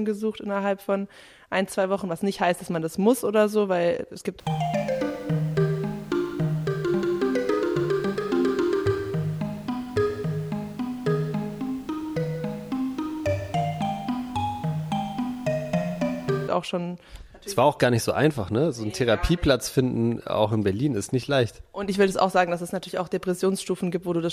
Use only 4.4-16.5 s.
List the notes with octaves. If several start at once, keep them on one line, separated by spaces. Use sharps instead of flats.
D#3 G5
F5
G#3 D5
C5
D4 B4
D#3
D#3 G4
G#3
D4 F4
D#3
D3 G4
F4
G3
F4
C4 G4
B4
D#4 G#4
F4
D3 F4
G4
G3 G4
G#4
C4 F4
G4
D#4 F4
G4
G#2 G4
D#3
G#3
B3
G#2 G#4
D#3
G#3
B3
D#3 G#4
G#3
C4
D#4
D#3 B4
G#3
C4
D#4
G2 D5
D#3 F5
G#3 G5
B3
G2 G#5
D#3
G#3 G5
B3
D3 D#5
F3 D#5
B3 D5
D3 G4